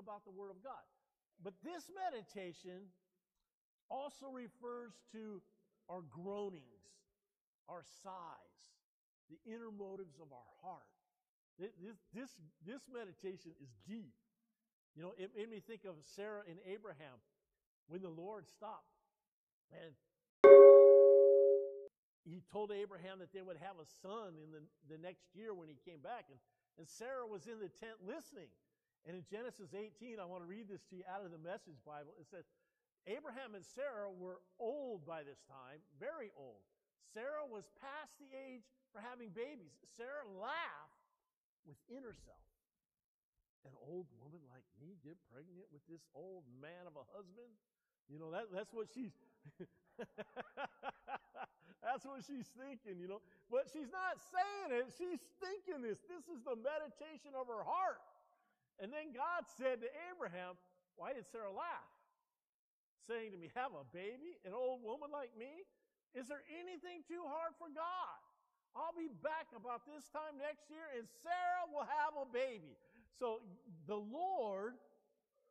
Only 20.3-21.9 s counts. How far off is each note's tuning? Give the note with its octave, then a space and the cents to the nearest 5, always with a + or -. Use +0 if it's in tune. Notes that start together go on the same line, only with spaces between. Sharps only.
G#4 -45 C#5 +0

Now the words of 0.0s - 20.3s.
about the Word of God. But this meditation also refers to our groanings, our sighs, the inner motives of our heart. This, this, this meditation is deep. You know, it made me think of Sarah and Abraham. when the Lord stopped and